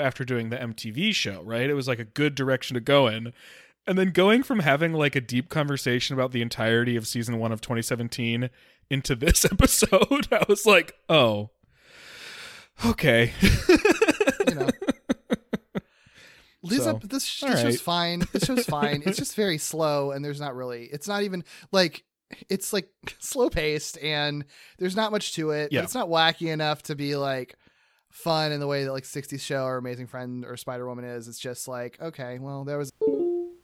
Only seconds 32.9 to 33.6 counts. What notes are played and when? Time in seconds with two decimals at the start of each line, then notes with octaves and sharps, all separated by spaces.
33.01 A4
33.07 C#4
33.13 G#4
33.19 F4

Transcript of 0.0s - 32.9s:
after doing the mtv show right it was like a good direction to go in and then going from having like a deep conversation about the entirety of season one of 2017 into this episode i was like oh okay. This, So, this, this show's right. fine. This show's fine. It's just very slow, and there's not really. It's not even like it's like slow paced, and there's not much to it. Yeah. It's not wacky enough to be like fun in the way that like 60s show or Amazing Friend or Spider Woman is. It's just like okay, well, there was